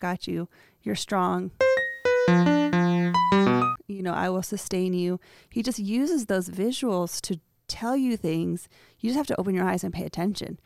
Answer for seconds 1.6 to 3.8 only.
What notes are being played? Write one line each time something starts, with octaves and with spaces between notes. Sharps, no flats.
C5
A#6
B4
F3
D4
F3
B5
G3
B2
D#6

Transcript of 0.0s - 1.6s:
got you. You're strong.